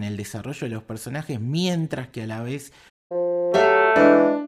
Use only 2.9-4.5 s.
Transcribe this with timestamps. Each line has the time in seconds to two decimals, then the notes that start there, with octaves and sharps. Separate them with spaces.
3.11 F3
3.54 F#3 A3 G4 E5 F5
3.96 E3 G#3 D4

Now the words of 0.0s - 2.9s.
el desarrollo de los personajes, mientras que a la vez